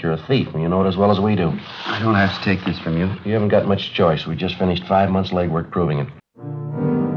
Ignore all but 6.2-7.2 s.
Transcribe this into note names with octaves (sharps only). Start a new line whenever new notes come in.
A#2 D3
F#1 A2 D3 D#3 G3 B3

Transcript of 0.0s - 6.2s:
You're a thief, and you know it as well as we do. I don't have to take this from you. You haven't got much choice. We just finished five months' legwork proving it.